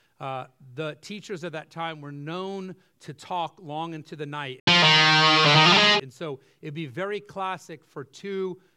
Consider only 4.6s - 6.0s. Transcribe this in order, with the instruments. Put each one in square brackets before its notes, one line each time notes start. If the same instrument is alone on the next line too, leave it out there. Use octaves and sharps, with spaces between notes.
[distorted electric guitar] F3
D#3
D3
D#3
F3
G3
G#3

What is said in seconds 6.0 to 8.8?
And so it'd be very classic for two